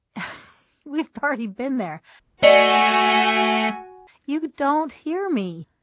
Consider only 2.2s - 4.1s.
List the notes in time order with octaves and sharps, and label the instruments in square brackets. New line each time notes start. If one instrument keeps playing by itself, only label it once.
[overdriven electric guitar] A3 [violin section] F#4 G#5 [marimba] D5 D#5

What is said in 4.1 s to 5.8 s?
You don't hear me.